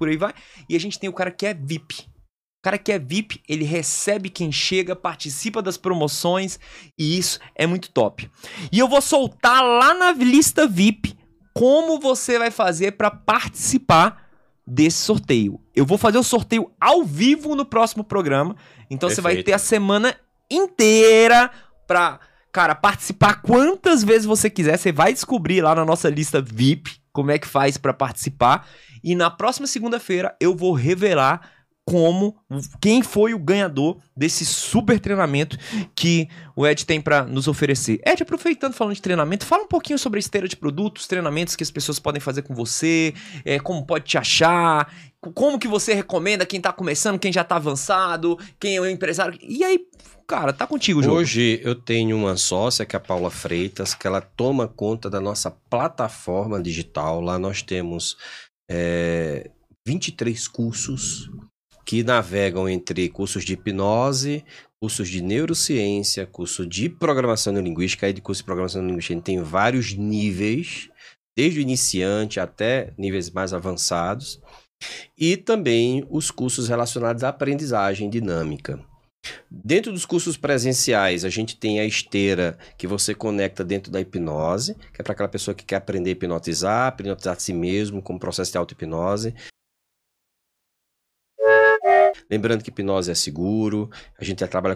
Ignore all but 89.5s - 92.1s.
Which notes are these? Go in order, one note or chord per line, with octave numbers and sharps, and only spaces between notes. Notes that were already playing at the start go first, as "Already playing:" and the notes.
A4 C#5
G4 D#5 F5 F#5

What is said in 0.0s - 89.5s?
por aí vai, e a gente tem o cara que é VIP. Cara que é VIP, ele recebe quem chega, participa das promoções e isso é muito top. E eu vou soltar lá na lista VIP como você vai fazer para participar desse sorteio. Eu vou fazer o sorteio ao vivo no próximo programa, então você vai Perfeito. ter a semana inteira pra, cara, participar quantas vezes você quiser. Você vai descobrir lá na nossa lista VIP como é que faz para participar e na próxima segunda-feira eu vou revelar como quem foi o ganhador desse super treinamento que o Ed tem para nos oferecer. Ed, aproveitando falando de treinamento, fala um pouquinho sobre a esteira de produtos, treinamentos que as pessoas podem fazer com você, é, como pode te achar, co- como que você recomenda quem tá começando, quem já tá avançado, quem é o empresário. E aí, cara, tá contigo o jogo. Hoje eu tenho uma sócia, que é a Paula Freitas, que ela toma conta da nossa plataforma digital. Lá nós temos é, 23 cursos que navegam entre cursos de hipnose, cursos de neurociência, curso de programação neurolinguística. Aí de curso de programação neurolinguística a gente tem vários níveis, desde o iniciante até níveis mais avançados. E também os cursos relacionados à aprendizagem dinâmica. Dentro dos cursos presenciais, a gente tem a esteira que você conecta dentro da hipnose, que é para aquela pessoa que quer aprender a hipnotizar, hipnotizar a si mesmo, como processo de auto-hipnose.